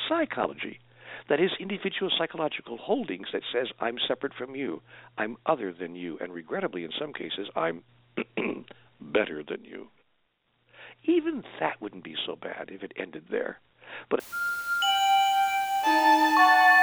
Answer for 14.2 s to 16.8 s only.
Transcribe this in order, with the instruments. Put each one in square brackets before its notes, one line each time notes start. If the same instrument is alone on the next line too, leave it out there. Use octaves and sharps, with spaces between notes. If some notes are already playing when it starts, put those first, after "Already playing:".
[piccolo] F6
[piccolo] G5 [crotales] F#7
[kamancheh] D#4 [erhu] A5
[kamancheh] F#5 [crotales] C#6 [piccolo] A6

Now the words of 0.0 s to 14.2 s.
psychology. That is individual psychological holdings that says I'm separate from you, I'm other than you, and regrettably in some cases I'm better than you. Even that wouldn't be so bad if it ended there. But